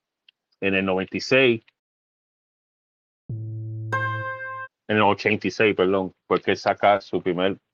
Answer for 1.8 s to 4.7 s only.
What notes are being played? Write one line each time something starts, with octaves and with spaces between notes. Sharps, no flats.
A2
C5